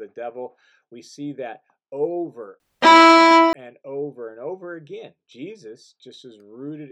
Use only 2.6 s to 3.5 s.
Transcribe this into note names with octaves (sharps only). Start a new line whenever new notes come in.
E4